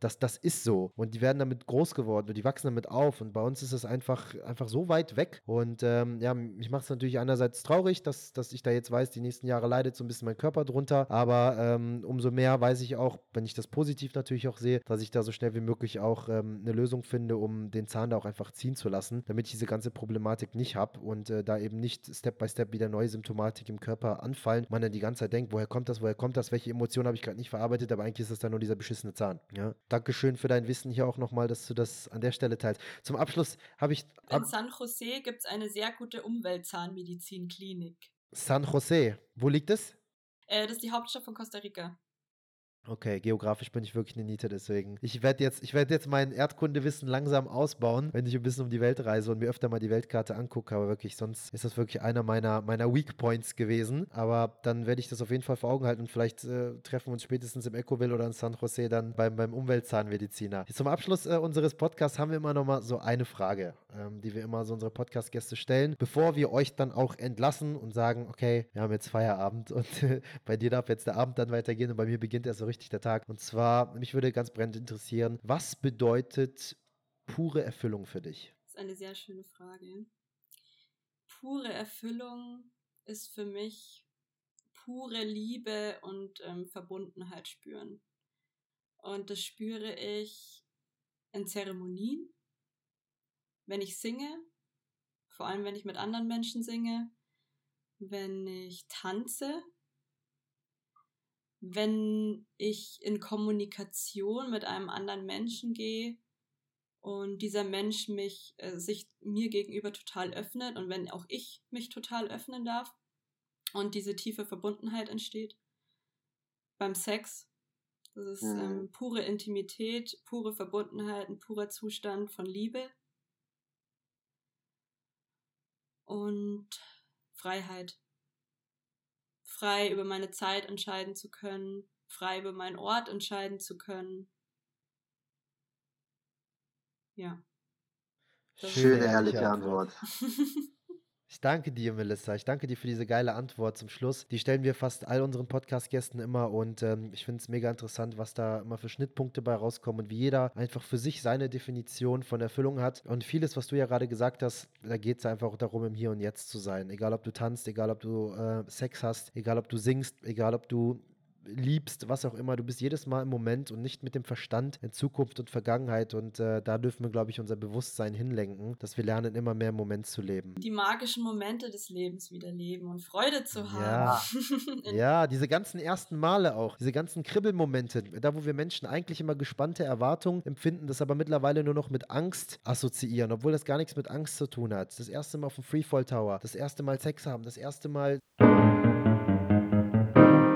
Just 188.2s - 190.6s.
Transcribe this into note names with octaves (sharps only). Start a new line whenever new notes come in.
A#2 G#3 B3 D4
G#2
A2
A#2
A2
G2
G#2
G#2
A2
A#2 D#3 G3 C4 D#4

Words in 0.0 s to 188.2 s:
Das, das ist so. Und die werden damit groß geworden und die wachsen damit auf. Und bei uns ist es einfach, einfach so weit weg. Und ähm, ja, mich macht es natürlich einerseits traurig, dass, dass ich da jetzt weiß, die nächsten Jahre leidet so ein bisschen mein Körper drunter. Aber ähm, umso mehr weiß ich auch, wenn ich das positiv natürlich auch sehe, dass ich da so schnell wie möglich auch ähm, eine Lösung finde, um den Zahn da auch einfach ziehen zu lassen, damit ich diese ganze Problematik nicht habe und äh, da eben nicht Step by Step wieder neue Symptomatik im Körper anfallen. Man dann die ganze Zeit denkt, woher kommt das, woher kommt das, welche Emotionen habe ich gerade nicht verarbeitet, aber eigentlich ist das dann nur dieser beschissene Zahn. Ja? Dankeschön für dein Wissen hier auch nochmal, dass du das an der Stelle teilst. Zum Abschluss habe ich. In San Jose gibt es eine sehr gute Umweltzahnmedizin-Klinik. San Jose, wo liegt es? Äh, das ist die Hauptstadt von Costa Rica. Okay, geografisch bin ich wirklich eine Niete, deswegen. Ich werde jetzt, ich jetzt mein Erdkundewissen langsam ausbauen, wenn ich ein bisschen um die Welt reise und mir öfter mal die Weltkarte angucke. Aber wirklich, sonst ist das wirklich einer meiner, meiner Weak Points gewesen. Aber dann werde ich das auf jeden Fall vor Augen halten und vielleicht äh, treffen wir uns spätestens im Ecoville oder in San Jose dann beim, beim Umweltzahnmediziner. Zum Abschluss äh, unseres Podcasts haben wir immer noch mal so eine Frage, ähm, die wir immer so unsere Podcast-Gäste stellen, bevor wir euch dann auch entlassen und sagen, okay, wir haben jetzt Feierabend und bei dir darf jetzt der Abend dann weitergehen und bei mir beginnt erst so richtig richtig der Tag. Und zwar, mich würde ganz brennend interessieren, was bedeutet pure Erfüllung für dich? Das ist eine sehr schöne Frage. Pure Erfüllung ist für mich pure Liebe und ähm, Verbundenheit spüren. Und das spüre ich in Zeremonien, wenn ich singe, vor allem wenn ich mit anderen Menschen singe, wenn ich tanze, wenn ich in Kommunikation mit einem anderen Menschen gehe und dieser Mensch mich äh, sich mir gegenüber total öffnet und wenn auch ich mich total öffnen darf und diese tiefe Verbundenheit entsteht beim Sex. Das ist mhm. ähm, pure Intimität, pure Verbundenheit, ein purer Zustand von Liebe und Freiheit frei über meine Zeit entscheiden zu können, frei über meinen Ort entscheiden zu können. Ja. Schöne, ehrliche Antwort. Ich danke dir, Melissa. Ich danke dir für diese geile Antwort zum Schluss. Die stellen wir fast all unseren Podcast-Gästen immer und ähm, ich finde es mega interessant, was da immer für Schnittpunkte bei rauskommen und wie jeder einfach für sich seine Definition von Erfüllung hat. Und vieles, was du ja gerade gesagt hast, da geht es einfach auch darum, im Hier und Jetzt zu sein. Egal, ob du tanzt, egal, ob du äh, Sex hast, egal, ob du singst, egal, ob du liebst, was auch immer. Du bist jedes Mal im Moment und nicht mit dem Verstand in Zukunft und Vergangenheit. Und äh, da dürfen wir, glaube ich, unser Bewusstsein hinlenken, dass wir lernen, immer mehr im Moment zu leben. Die magischen Momente des Lebens wieder leben und Freude zu haben. Ja, ja diese ganzen ersten Male auch, diese ganzen Kribbelmomente, da wo wir Menschen eigentlich immer gespannte Erwartungen empfinden, das aber mittlerweile nur noch mit Angst assoziieren, obwohl das gar nichts mit Angst zu tun hat. Das erste Mal auf dem Freefall Tower, das erste Mal Sex haben, das erste Mal